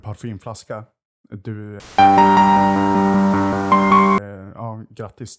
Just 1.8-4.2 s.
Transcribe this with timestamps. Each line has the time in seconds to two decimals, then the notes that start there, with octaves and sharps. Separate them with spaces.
1.98 G2 G5
2.17 G3 A#5
2.37 G3 A#5
2.56 G2
2.76 G2
2.95 G3
3.14 G3
3.33 G2
3.52 G2
3.72 G3 C6
3.91 G3 C#6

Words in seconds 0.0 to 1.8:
parfymflaska? Du,